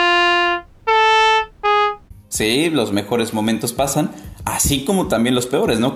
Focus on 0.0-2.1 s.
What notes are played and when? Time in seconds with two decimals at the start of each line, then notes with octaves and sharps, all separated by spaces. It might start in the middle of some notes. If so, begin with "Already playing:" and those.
Already playing: F4
0.88 A4
1.64 G#4